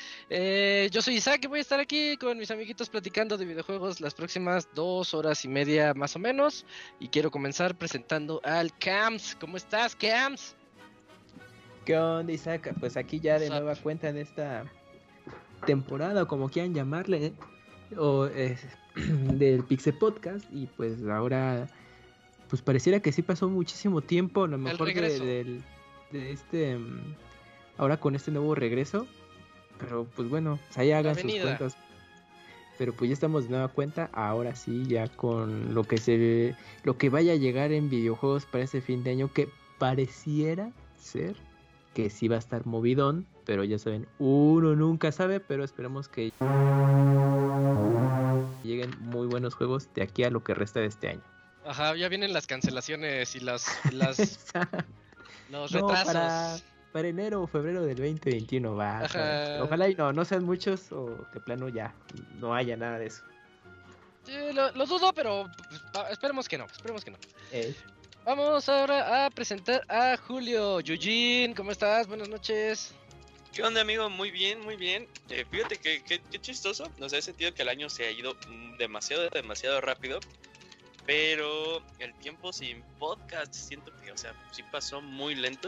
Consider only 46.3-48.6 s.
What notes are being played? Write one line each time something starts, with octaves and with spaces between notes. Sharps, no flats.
C3
C#3
G#2
A#2
C3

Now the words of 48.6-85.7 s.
lleguen muy buenos juegos de aquí a lo que resta de este año. Ajá, ya vienen las cancelaciones y las, las los No, retrasos. para, para enero o febrero del 2021 va. Ojalá y no, no sean muchos o de plano ya no haya nada de eso. Sí, lo, lo dudo, pero pues, esperemos que no, esperemos que no. Eh, Vamos ahora a presentar a Julio Yujin. ¿Cómo estás? Buenas noches. ¿Qué onda, amigo? Muy bien, muy bien. Eh, fíjate que, que- qué chistoso. Nos he sentido que el año se ha ido demasiado, demasiado rápido. Pero el tiempo sin podcast, siento que, o sea, sí pasó muy lento.